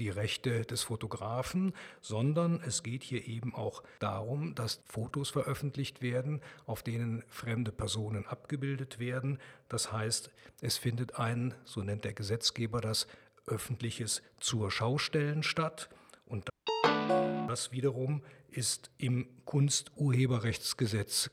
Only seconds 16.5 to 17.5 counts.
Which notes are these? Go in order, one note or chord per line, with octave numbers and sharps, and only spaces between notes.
A4 A#5
D#3 A3 B3 D4
F4 C#5 F#5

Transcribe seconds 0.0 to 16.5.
die Rechte des Fotografen, sondern es geht hier eben auch darum, dass Fotos veröffentlicht werden, auf denen fremde Personen abgebildet werden. Das heißt, es findet ein, so nennt der Gesetzgeber das, öffentliches zur Schaustellen statt. Und